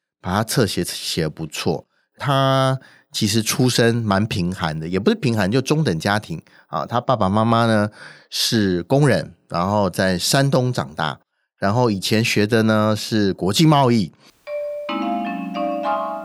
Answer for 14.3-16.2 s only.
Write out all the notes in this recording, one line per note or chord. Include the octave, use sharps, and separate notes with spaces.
D5
G#3 A#3 C4 C#4 D#4 E4
F5
F#3 C#4
C#4 D#4 D5 F5
E5 G#5 C6 C#6 D#6 F6